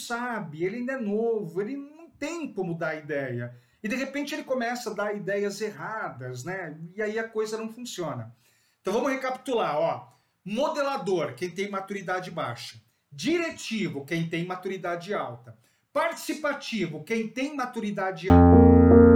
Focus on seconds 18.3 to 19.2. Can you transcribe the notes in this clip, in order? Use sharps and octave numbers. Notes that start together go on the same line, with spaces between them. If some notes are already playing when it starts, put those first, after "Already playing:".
Already playing: F2
A#3
A#3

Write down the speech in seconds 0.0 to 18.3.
sabe, ele ainda é novo, ele não tem como dar ideia. E de repente ele começa a dar ideias erradas, né? E aí a coisa não funciona. Então vamos recapitular, ó. Modelador, quem tem maturidade baixa. Diretivo, quem tem maturidade alta. Participativo, quem tem maturidade